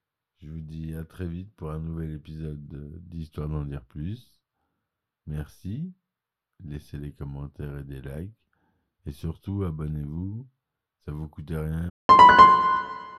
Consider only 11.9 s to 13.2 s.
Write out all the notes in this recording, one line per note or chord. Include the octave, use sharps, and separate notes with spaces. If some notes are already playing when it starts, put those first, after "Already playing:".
C6
B5
F#6
C6